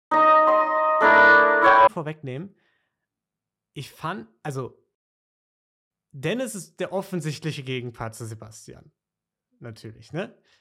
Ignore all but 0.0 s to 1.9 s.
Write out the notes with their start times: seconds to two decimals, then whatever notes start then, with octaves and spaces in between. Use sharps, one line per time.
0.11 D#4 D#5
0.47 D#5 C6
1.01 A3 D4 E4 A#4
1.62 E4 C#5 G5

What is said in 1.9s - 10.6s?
vorwegnehmen, ich fand, also Dennis ist der offensichtliche Gegenpart zu Sebastian. Natürlich, ne?